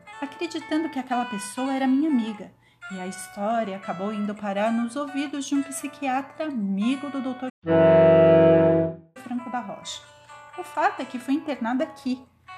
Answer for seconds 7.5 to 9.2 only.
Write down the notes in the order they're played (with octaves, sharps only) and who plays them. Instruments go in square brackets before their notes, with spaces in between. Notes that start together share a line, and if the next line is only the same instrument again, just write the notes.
[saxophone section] F#2 E3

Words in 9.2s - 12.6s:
Franco da Rocha. O fato é que fui internada aqui.